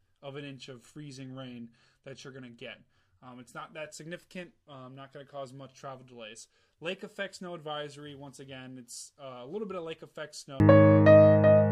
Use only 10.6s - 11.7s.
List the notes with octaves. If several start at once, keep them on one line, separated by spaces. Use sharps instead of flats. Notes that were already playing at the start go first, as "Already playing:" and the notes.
Already playing: G#2 D#3
C#5
D#5
D#5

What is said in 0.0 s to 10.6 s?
of an inch of freezing rain that you're going to get. Um, it's not that significant. Um, not going to cause much travel delays. Lake effect snow advisory. Once again, it's uh, a little bit of lake effect snow.